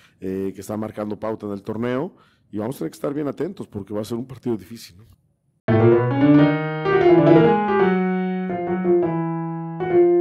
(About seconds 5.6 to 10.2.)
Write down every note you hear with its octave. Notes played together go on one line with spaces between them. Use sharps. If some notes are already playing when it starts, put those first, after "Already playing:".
A2 A3
A#2 A#3
B2 B3
C#4
D3 D4
D4
D#3 D#4
G4
F#4
F4
E3 E4
D3 D4
E3 E4
A#3 A#4
G#3 G#4
G4
F#3 F#4
F3 F4
F#3 F#4
F3 F4
E3 E4
F#4
F3 F4